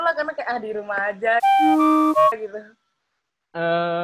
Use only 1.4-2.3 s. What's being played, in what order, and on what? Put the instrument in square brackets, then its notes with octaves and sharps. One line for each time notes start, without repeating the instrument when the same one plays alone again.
[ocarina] G5
[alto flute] D#4
[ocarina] D6
[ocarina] D#5 [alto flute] C#6